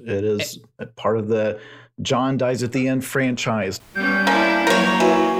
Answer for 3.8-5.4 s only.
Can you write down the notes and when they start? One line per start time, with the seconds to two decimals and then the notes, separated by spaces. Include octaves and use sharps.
3.95 G3 B3 C#4 G6
4.27 A#3 C#4 D4 E4
4.67 F#3 A#3 A#4 C#5
5.00 E3 F#4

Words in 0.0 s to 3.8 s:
It is part of the John Dies at the End franchise.